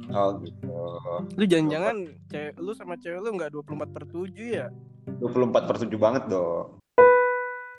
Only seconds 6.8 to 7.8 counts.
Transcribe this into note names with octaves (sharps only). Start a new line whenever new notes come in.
B4